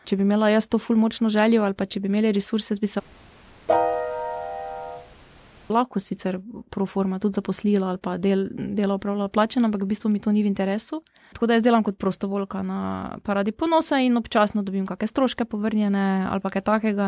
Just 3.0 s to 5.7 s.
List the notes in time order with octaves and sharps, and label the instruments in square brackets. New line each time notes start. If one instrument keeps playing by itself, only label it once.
[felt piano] B4 D#5 F5 G5 A#5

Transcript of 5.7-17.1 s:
lahko sicer pro forma tudi zaposlila ali pa del, delo upravljala plačeno, ampak v bistvu mi to ni v interesu. Tako da jaz delam kot prostovoljka na paradi ponosa in občasno dobim kakšne stroške povrnjene ali pa kaj takega.